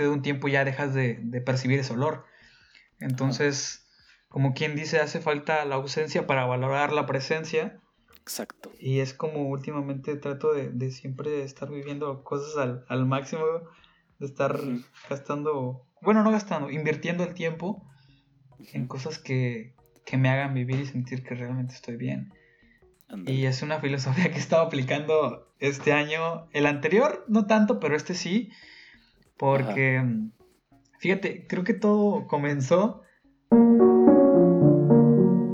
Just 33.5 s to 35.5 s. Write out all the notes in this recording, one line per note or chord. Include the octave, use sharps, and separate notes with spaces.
A#3
F#4
C#4
F3
D3
A#3
F#3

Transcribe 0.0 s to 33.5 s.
de un tiempo ya dejas de, percibir ese olor. Entonces, como quien dice, hace falta la ausencia para valorar la presencia. Exacto. Y es como últimamente trato de, siempre estar viviendo cosas al, máximo, de estar gastando, bueno, no gastando, invirtiendo el tiempo en cosas que, que me hagan vivir y sentir que realmente estoy bien. Y es una filosofía que he estado aplicando este año. El anterior no tanto, pero este sí. Porque, fíjate, creo que todo comenzó